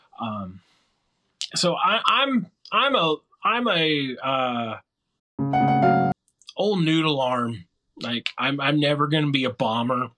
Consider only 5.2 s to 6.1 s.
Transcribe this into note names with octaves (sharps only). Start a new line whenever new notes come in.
C#3
F#5
C#3
F#5
F#3 F5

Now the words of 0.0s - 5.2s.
Um, so I, I'm I'm a I'm a uh,